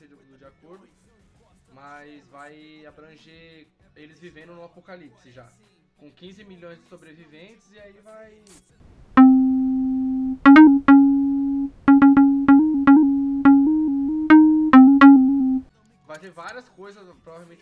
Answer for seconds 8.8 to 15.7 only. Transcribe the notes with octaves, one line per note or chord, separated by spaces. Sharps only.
C4
C#4
D#4
C#4
C#4
C#4
C#4
C#4
C#4
D#4
C#4
C#4
D#4
C#4
C#4
D#4
C#4
D#4
D#4
C4
C#4
C#4
C4
C#4
C4